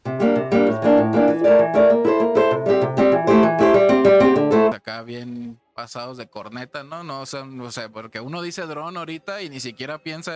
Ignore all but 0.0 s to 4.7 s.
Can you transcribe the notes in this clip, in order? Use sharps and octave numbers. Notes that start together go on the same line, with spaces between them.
C3
G3 A#3 D4
C3
G3 A#3 D4
A2
E3 A#3 D4
A2
E3 A#3 D4
E3
A3 E4 A#4 D5
E3
A3 E4 A#4 D5
A#3
E4 A4 C5
A#3
E4 A4 C5
C3
G3 C4 G4
C3
G3 C4 G4
E3
A3 E4 G4 C5
E3
A3 E4 G4 C5
G3
C4 G4
G3
C4 G4
D3
A3 E4 A4 C5